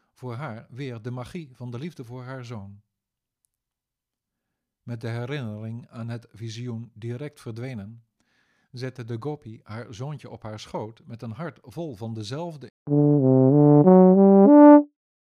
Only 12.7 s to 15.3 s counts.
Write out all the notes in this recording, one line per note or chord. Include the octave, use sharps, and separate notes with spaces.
D3
C3
D3
F#3
G3
D4